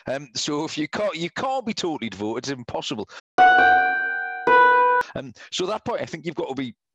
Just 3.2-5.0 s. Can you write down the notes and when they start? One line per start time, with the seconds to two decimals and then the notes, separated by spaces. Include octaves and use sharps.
3.38 F#5
3.58 G5
4.47 B4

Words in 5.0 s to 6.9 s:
Um, so at that point, I think you've got to be